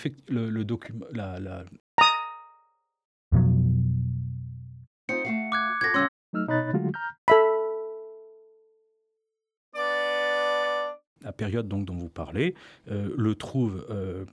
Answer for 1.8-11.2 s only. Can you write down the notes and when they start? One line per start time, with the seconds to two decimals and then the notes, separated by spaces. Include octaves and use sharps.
1.98 A#5 D#6
3.32 F2 B2 F3 F#3
5.09 C4 D#4 F4 C#7
5.25 A3 F#4 F5
5.52 D6 F#6 G#6
5.81 F4 F#4 A4 G#6 A#6
5.94 C#3 G3 C#4 C6 E6
6.33 F#3 A3 D#4 E6 F6
6.48 B2 D#4 C#5 B5 F#6 A6
6.73 D3 F#3 G#3 A3 F4 F#4
6.94 A#5 F6 G6
7.28 A4 E5 B5
9.75 B3 D4 D5